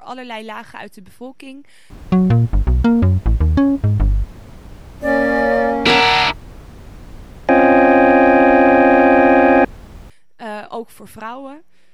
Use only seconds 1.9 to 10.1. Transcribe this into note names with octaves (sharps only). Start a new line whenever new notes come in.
F#3
A#2
G1
B1
A#3
F#2
A1
D#2
C#4
G#2
G1
A#3 C#4 D5
D4 E4 A#4 F#5 G#5 A#5
C4 C#4 F4 D#5 G5 G#5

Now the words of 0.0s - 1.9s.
allerlei lagen uit de bevolking,